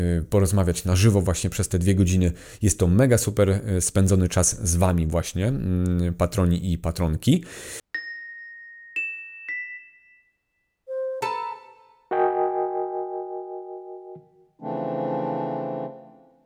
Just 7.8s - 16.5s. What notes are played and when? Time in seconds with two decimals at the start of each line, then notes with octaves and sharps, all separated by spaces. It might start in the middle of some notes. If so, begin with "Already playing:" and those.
7.94 A#6
8.96 E7
9.49 B6
10.88 C5
11.22 A4 B4 A5 A#5
12.11 F#4 A#4 D#5 G5 G#5
14.60 C#3 E3 F3 A3 C4 D4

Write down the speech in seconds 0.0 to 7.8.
porozmawiać na żywo właśnie przez te dwie godziny. Jest to mega super e, spędzony czas z Wami właśnie, mm, patroni i patronki.